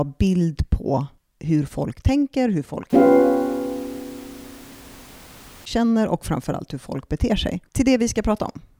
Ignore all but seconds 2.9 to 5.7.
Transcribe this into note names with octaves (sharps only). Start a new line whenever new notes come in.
B3 C#4 F4 G4 B4 F5